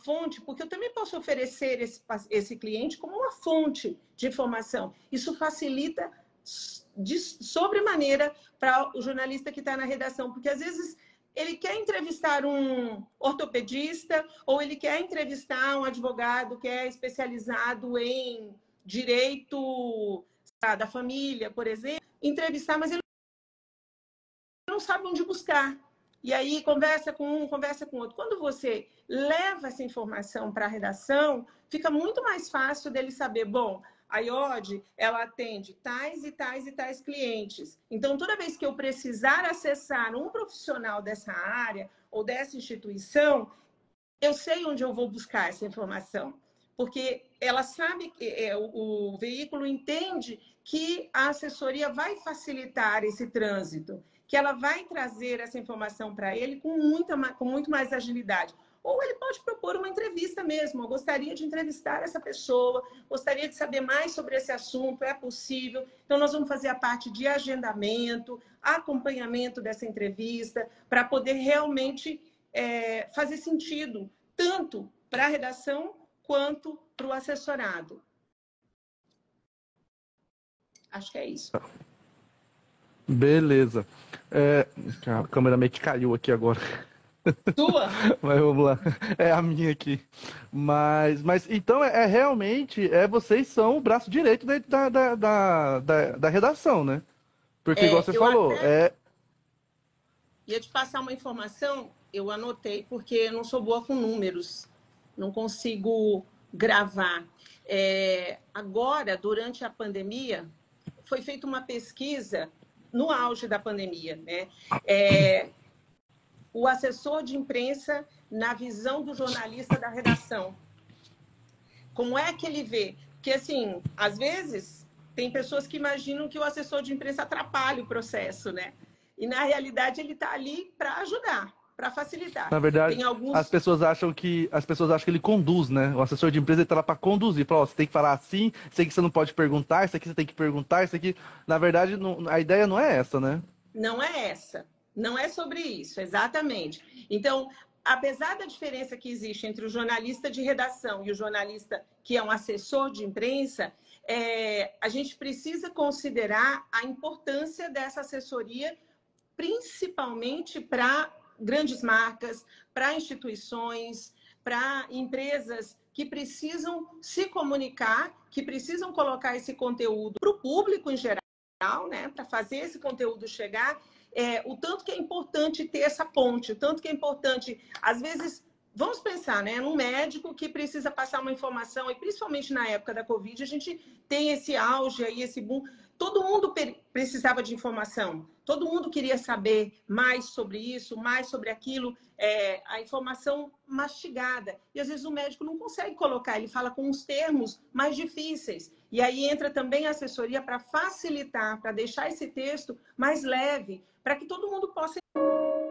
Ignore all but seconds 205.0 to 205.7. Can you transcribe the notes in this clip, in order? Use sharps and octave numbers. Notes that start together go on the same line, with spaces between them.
D#4 C#5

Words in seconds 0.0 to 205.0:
fonte, porque eu também posso oferecer esse, esse cliente como uma fonte de informação. Isso facilita de sobremaneira para o jornalista que está na redação, porque às vezes ele quer entrevistar um ortopedista ou ele quer entrevistar um advogado que é especializado em direito da família, por exemplo, entrevistar, mas ele não sabe onde buscar. E aí conversa com um, conversa com outro. Quando você leva essa informação para a redação, fica muito mais fácil dele saber, bom, a IOD, ela atende tais e tais e tais clientes. Então, toda vez que eu precisar acessar um profissional dessa área ou dessa instituição, eu sei onde eu vou buscar essa informação. Porque ela sabe que é, o, o veículo entende que a assessoria vai facilitar esse trânsito que ela vai trazer essa informação para ele com, muita, com muito mais agilidade. Ou ele pode propor uma entrevista mesmo. Eu gostaria de entrevistar essa pessoa, gostaria de saber mais sobre esse assunto, é possível. Então, nós vamos fazer a parte de agendamento, acompanhamento dessa entrevista, para poder realmente é, fazer sentido, tanto para a redação quanto para o assessorado. Acho que é isso. Beleza. É, a câmera meio que caiu aqui agora. Tua? mas vamos lá. É a minha aqui. Mas, mas então é, é realmente, é, vocês são o braço direito da, da, da, da, da redação, né? Porque, é, igual você falou, até... é. Ia te passar uma informação, eu anotei, porque eu não sou boa com números. Não consigo gravar. É, agora, durante a pandemia, foi feita uma pesquisa no auge da pandemia, né? É, o assessor de imprensa na visão do jornalista da redação. Como é que ele vê? Porque, assim, às vezes, tem pessoas que imaginam que o assessor de imprensa atrapalha o processo, né? E, na realidade, ele está ali para ajudar para facilitar. Na verdade, alguns... as pessoas acham que as pessoas acham que ele conduz, né? O assessor de empresa está lá para conduzir, para você tem que falar assim, isso aqui você não pode perguntar, isso aqui você tem que perguntar, isso aqui. Na verdade, não, a ideia não é essa, né? Não é essa. Não é sobre isso, exatamente. Então, apesar da diferença que existe entre o jornalista de redação e o jornalista que é um assessor de imprensa, é, a gente precisa considerar a importância dessa assessoria, principalmente para grandes marcas, para instituições, para empresas que precisam se comunicar, que precisam colocar esse conteúdo para o público em geral, né, para fazer esse conteúdo chegar. É, o tanto que é importante ter essa ponte, o tanto que é importante, às vezes, vamos pensar, né? Num médico que precisa passar uma informação, e principalmente na época da Covid, a gente tem esse auge aí, esse boom. Todo mundo precisava de informação, todo mundo queria saber mais sobre isso, mais sobre aquilo, é, a informação mastigada. E às vezes o médico não consegue colocar, ele fala com uns termos mais difíceis. E aí entra também a assessoria para facilitar, para deixar esse texto mais leve, para que todo mundo possa